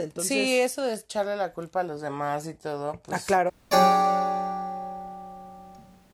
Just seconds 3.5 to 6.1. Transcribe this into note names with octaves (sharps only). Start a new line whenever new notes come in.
F#3 D4 G4 G#4 C#5 D5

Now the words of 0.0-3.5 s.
Entonces, sí, eso de echarle la culpa a los demás y todo, pues Ah, claro.